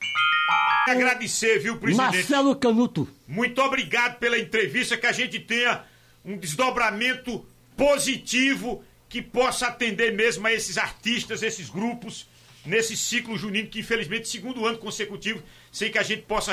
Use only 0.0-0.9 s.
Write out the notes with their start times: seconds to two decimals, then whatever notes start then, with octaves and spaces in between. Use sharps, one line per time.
0.02 C#7 D7 F7 F#7
0.15 D#6 F6 C7 D#7 G7
0.32 A#6
0.48 G#5 A5 B5 D6 E6 D7
0.67 A#5 D6 G#6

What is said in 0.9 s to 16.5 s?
agradecer, viu, presidente? Marcelo Canuto. Muito obrigado pela entrevista, que a gente tenha um desdobramento positivo que possa atender mesmo a esses artistas, esses grupos, nesse ciclo junino, que infelizmente, segundo ano consecutivo, sem que a gente possa